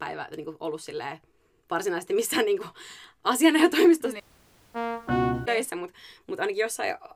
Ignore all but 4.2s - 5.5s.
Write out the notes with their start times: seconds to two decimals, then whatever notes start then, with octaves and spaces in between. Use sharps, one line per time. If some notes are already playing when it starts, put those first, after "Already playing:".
4.75 A#3
5.08 C#2 B2 F#4 F#6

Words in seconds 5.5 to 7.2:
niin. töissä, mutta mut ainakin jossain